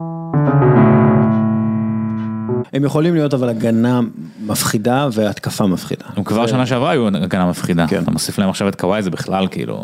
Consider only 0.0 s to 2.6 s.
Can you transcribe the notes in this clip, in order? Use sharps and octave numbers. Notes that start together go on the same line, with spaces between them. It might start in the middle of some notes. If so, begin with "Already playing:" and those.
Already playing: E3
D3
C#3
B2
A2
B2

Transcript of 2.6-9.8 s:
הם יכולים להיות אבל הגנה מפחידה והתקפה מפחידה. הם כבר שנה שעברה היו הגנה מפחידה. כן. אתה מוסיף להם עכשיו את קוואי זה בכלל כאילו.